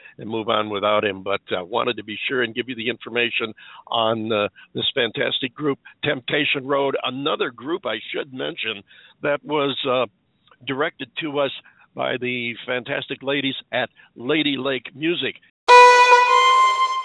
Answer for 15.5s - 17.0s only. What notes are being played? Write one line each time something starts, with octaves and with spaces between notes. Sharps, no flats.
B4
C6